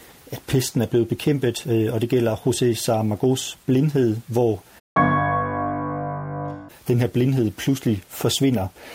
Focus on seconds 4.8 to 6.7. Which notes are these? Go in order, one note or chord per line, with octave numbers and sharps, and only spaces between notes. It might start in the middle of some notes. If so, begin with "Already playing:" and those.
G1 C#6 G#6